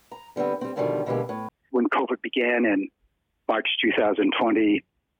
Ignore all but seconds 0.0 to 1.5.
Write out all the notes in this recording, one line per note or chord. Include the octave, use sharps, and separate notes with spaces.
A#5
D3 G3 B3 C4
G3 C4
F#2 B2 D3 D#3 F3 G3
B2 D3 E3 G#3 A#3 G4
A2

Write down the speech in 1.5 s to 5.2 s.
When COVID began in March 2020,